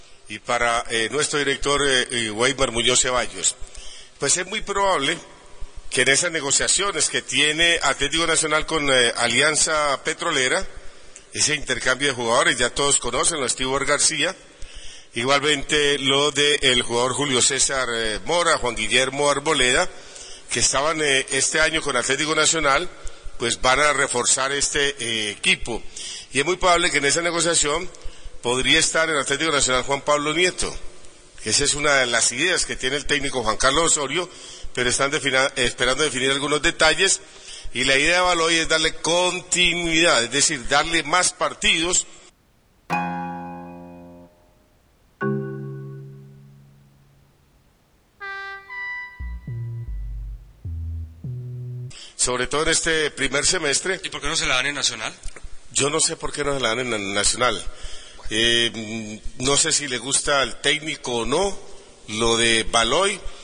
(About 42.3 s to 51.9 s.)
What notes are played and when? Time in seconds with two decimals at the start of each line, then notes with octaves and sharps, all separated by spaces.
42.90 F2 G#5
45.21 C#3 G#3 E4 G4 C#6 F#6
48.21 G4
48.70 B5
49.20 A#1
49.48 A#2
49.88 G1
50.65 E2
51.24 B2